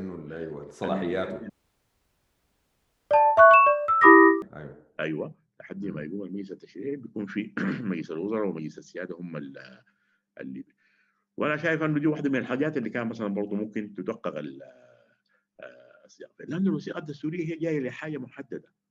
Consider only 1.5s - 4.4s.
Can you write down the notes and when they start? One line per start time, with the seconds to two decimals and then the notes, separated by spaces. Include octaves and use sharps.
3.11 D5 A5
3.37 E5 C#6 F#6
3.51 C#6 E7
3.66 D5
3.88 E6
4.01 E4 G4 B5 D6 D#6 A#6